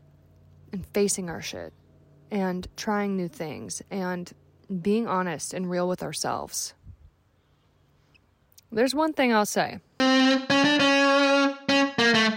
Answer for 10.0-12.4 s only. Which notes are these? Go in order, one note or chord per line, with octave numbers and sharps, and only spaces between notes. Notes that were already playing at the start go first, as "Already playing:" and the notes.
Already playing: C4
C#4
D4
C#4
C#4
A#3
A3